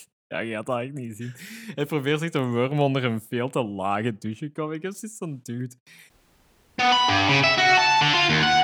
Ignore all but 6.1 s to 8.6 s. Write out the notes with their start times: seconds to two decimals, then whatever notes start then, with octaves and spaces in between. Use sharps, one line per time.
6.79 B3
6.92 B5
7.09 G2
7.29 C#3
7.44 E5
7.58 F#4
7.77 A5
8.01 D3
8.14 F4
8.29 D#2
8.43 F#5